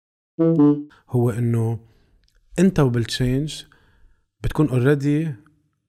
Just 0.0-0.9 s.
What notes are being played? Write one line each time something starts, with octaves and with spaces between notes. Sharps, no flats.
E3
D3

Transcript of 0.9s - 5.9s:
هو إنه أنت وبال change بتكون already